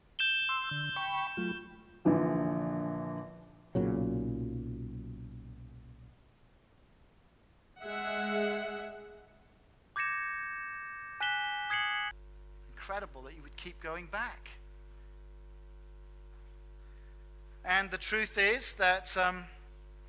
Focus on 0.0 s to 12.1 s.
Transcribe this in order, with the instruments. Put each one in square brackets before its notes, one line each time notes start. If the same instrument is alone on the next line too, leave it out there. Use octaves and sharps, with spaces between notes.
[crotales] G6 E7 G7
[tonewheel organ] C6 E6
D3
G5 B5 C#6
F#3 A3 F4
[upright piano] A#1 A#2 D3 E3 F3
[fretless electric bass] B1 A#2 C#3 F#3
[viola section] G#3 G#4 E5 F#5
[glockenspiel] D6 G6 G#6 A#6 C#7 E7
G#5 F#6 B6 E7 G7
D#6 G#6 C7 C#7 F#7